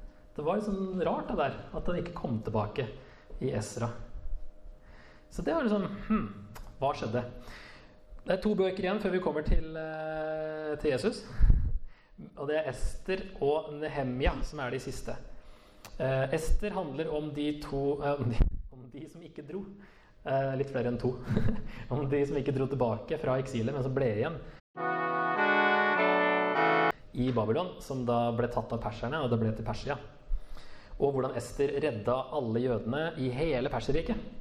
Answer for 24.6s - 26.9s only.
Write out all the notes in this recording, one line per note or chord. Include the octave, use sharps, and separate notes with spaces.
C#3 E3 B3 F#4
D3 G#3 D4 F#4
B2 F#3 A3 D4
C#3 E3 A3 D4 F#4